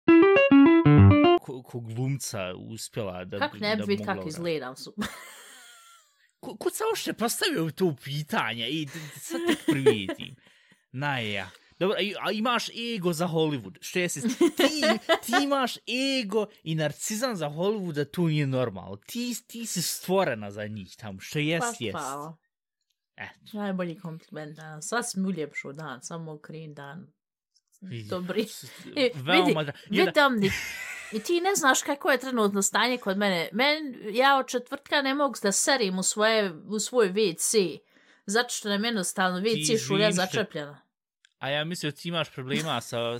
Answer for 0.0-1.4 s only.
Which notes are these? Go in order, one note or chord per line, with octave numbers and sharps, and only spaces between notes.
E4
G4
C#5
C#4
E4
D3
G2
D4
F4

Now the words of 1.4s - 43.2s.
ko, ko glumca uspjela da... Kako ne bi vid mogla kako uraditi? izgledam su. Ko, ko se uopšte postavio to pitanje i sad tek primijetim. Naja. Dobro, a imaš ego za Hollywood. Što jesi? Ti, ti imaš ego i narcizam za Hollywood, da to nije normalno. Ti, ti si stvorena za njih tamo. Što jest, Baš jest. hvala. Eto. Najbolji kompliment danas. Si mi uljepšu dan, samo krin dan. Dobri. E, Veoma vidi, vidi i ti ne znaš kako je trenutno stanje kod mene. Men, ja od četvrtka ne mogu da serim u, svoje, u svoj WC. Zato što nam jednostavno WC šulja začepljena. A ja mislio ti imaš problema sa...